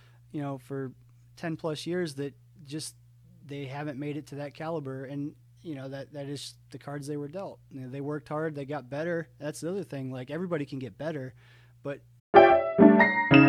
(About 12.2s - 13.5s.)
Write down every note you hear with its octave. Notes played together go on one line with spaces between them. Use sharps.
F4 G4 C#5 D5 E5 G5
E5
G3 A3 D4
A#5 A#6 C7
C#3 D#4 E7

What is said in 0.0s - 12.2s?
you know, for ten plus years that just they haven't made it to that caliber, and you know that that is the cards they were dealt. You know, they worked hard, they got better. That's the other thing. Like everybody can get better, but